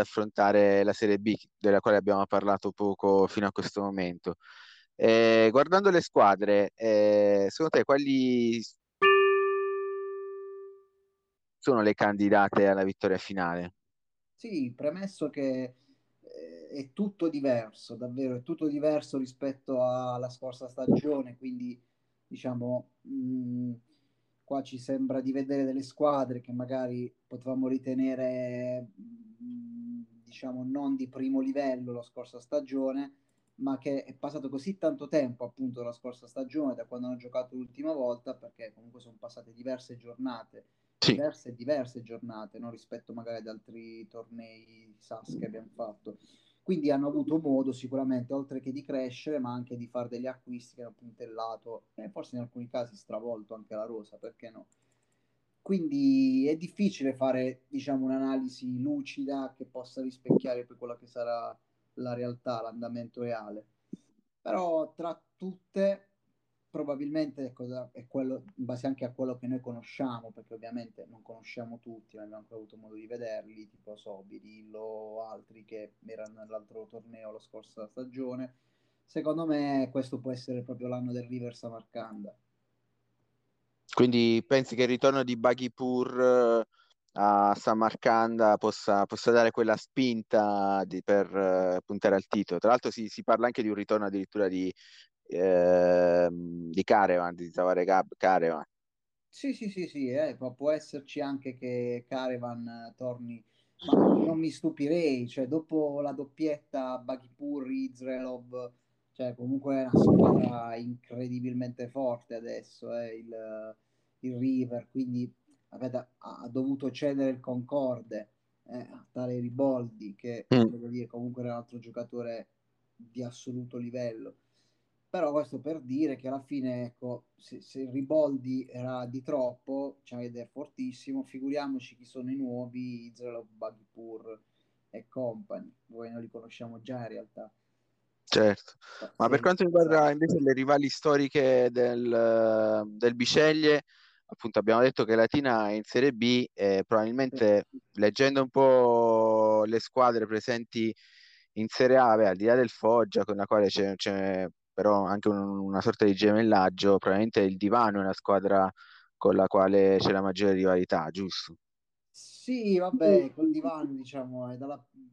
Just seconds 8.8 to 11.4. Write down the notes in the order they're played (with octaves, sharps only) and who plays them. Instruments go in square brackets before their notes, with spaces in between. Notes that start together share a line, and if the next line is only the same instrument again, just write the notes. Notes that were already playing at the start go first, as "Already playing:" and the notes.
[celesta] G4 D6 A6 D7 D#7 F7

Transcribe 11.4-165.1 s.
sono le candidate alla vittoria finale? Sì, premesso che è tutto diverso, davvero, è tutto diverso rispetto alla scorsa stagione, quindi diciamo, mh, qua ci sembra di vedere delle squadre che magari potevamo ritenere, mh, diciamo, non di primo livello la scorsa stagione, ma che è passato così tanto tempo appunto dalla scorsa stagione, da quando hanno giocato l'ultima volta, perché comunque sono passate diverse giornate Sì, diverse diverse giornate no? rispetto magari ad altri tornei SAS che abbiamo fatto. Quindi hanno avuto modo sicuramente, oltre che di crescere, ma anche di fare degli acquisti che hanno puntellato e forse in alcuni casi stravolto anche la rosa, perché no? Quindi è difficile fare, diciamo, un'analisi lucida che possa rispecchiare poi quella che sarà la realtà, l'andamento reale. Però tra tutte, probabilmente ecco, è quello, in base anche a quello che noi conosciamo, perché ovviamente non conosciamo tutti, non abbiamo ancora avuto modo di vederli, tipo so, Birillo o altri che erano nell'altro torneo la scorsa stagione. Secondo me questo può essere proprio l'anno del River Samarcanda. quindi pensi che il ritorno di Baghipur eh, a Samarcanda possa, possa dare quella spinta di- per eh, puntare al titolo? Tra l'altro si, si parla anche di un ritorno addirittura di, ehm, di Carevan, di Zavare Gab- Carevan. Sì, sì, sì, sì, eh, può, esserci anche che Caravan eh, torni, ma non mi stupirei, cioè dopo la doppietta Baghipur, Izraelov, cioè comunque è una squadra incredibilmente forte adesso, eh, il, il River, quindi vabbè, ha, dovuto cedere il Concorde eh, a tale Riboldi, che Mm. dire comunque era un altro giocatore di assoluto livello. Però questo per dire che alla fine, ecco, se, se il Riboldi era di troppo, cioè ed è fortissimo, figuriamoci chi sono i nuovi, Israel Baghipur e compagni. Noi non li conosciamo già in realtà. Certo, ma per Sì, quanto riguarda invece le rivali storiche del, del Biceglie, appunto abbiamo detto che Latina è in Serie B e probabilmente leggendo un po' le squadre presenti in Serie A, beh, al di là del Foggia, con la quale c'è c'è però anche un- una sorta di gemellaggio, probabilmente il Divano è una squadra con la quale c'è la maggiore rivalità, giusto? Sì, vabbè, col divano, diciamo, è dalla-